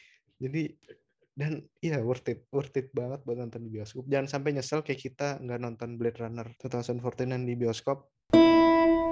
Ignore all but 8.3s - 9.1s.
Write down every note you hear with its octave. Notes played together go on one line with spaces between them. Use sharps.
E4